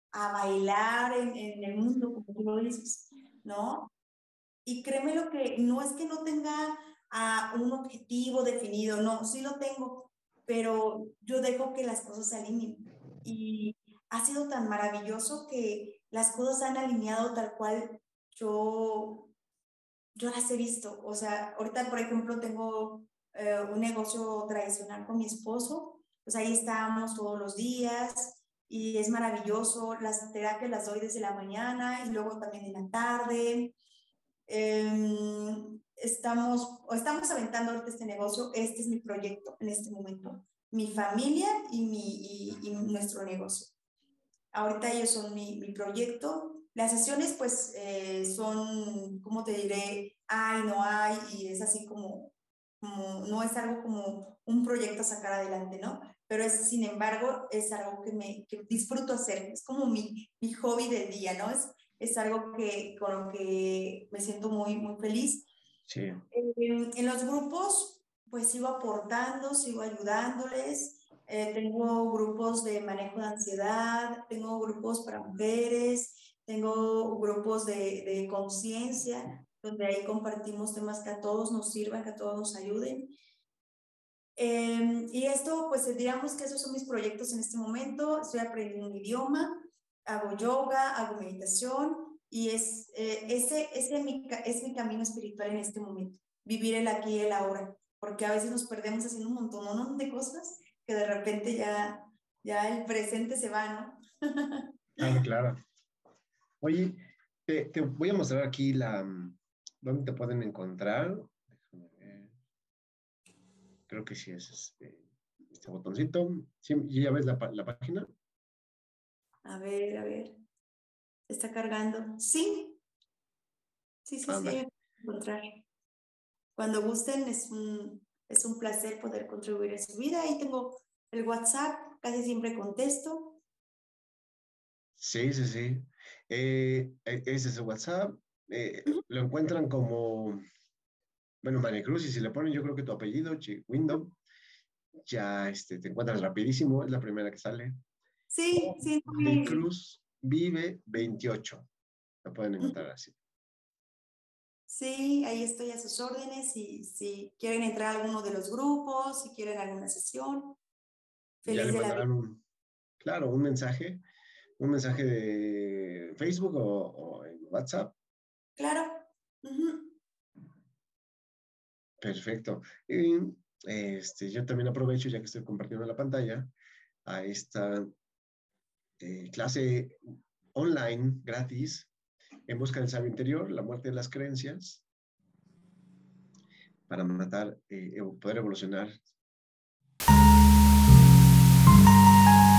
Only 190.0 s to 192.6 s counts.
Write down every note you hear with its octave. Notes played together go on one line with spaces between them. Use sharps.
D2 D3 G#3 A#5
C2 C3 F3
G2 D3 G3 C6
A#5
A#5
G#5